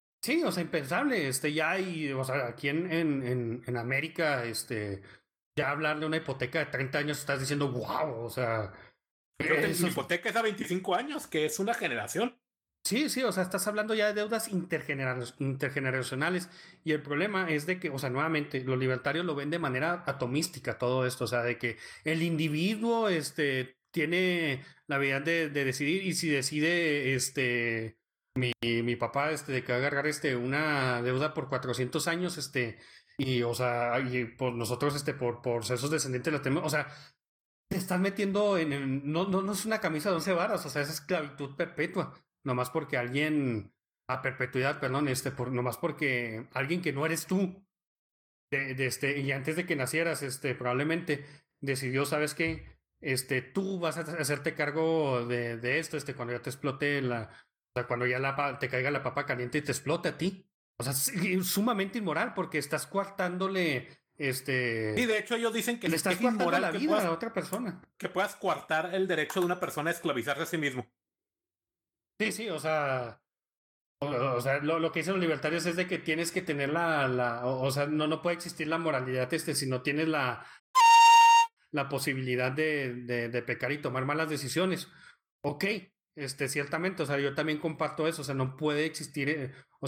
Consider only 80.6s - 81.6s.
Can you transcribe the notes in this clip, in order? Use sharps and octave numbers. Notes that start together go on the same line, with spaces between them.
C6
A#5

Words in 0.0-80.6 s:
Sí, o sea, impensable. Este, ya hay, o sea, aquí en, en, en, América, este, ya hablar de una hipoteca de 30 años, estás diciendo, wow, o sea. Eso mi hipoteca es a 25 años, que es una generación. Sí, sí, o sea, estás hablando ya de deudas intergener- intergeneracionales. Y el problema es de que, o sea, nuevamente, los libertarios lo ven de manera atomística todo esto, o sea, de que el individuo, este, tiene la habilidad de, de decidir y si decide, este, mi, mi papá, este, de que va a agarrar, este, una deuda por 400 años, este, y, o sea, y por nosotros, este, por, por ser descendientes, la tenemos, o sea, te estás metiendo en, no, no, no es una camisa de once varas, o sea, es esclavitud perpetua nomás porque alguien, a perpetuidad, perdón, este, por, nomás porque alguien que no eres tú, de, de este, y antes de que nacieras, este, probablemente decidió, ¿sabes qué? Este, tú vas a hacerte cargo de, de esto, este, cuando ya te explote la, o sea, cuando ya la, te caiga la papa caliente y te explote a ti. O sea, es sumamente inmoral porque estás coartándole este. Y de hecho, ellos dicen que le estás es inmoral la vida puedas, a otra persona. que puedas coartar el derecho de una persona a esclavizarse a sí mismo. Sí, sí, o sea. O, sea, lo, que dicen los libertarios es de que tienes que tener la. la o, sea, no, no puede existir la moralidad este si no tienes la,